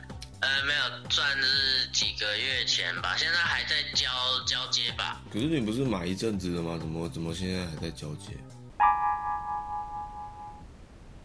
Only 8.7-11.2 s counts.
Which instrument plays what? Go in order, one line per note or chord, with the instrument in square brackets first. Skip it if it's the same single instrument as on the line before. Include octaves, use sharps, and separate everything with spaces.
[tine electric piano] G#5 A#5 B5 D6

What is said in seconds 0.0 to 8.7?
呃，没有赚是几个月前吧，现在还在交交接吧。可是你不是买一阵子了吗？怎么怎么现在还在交接？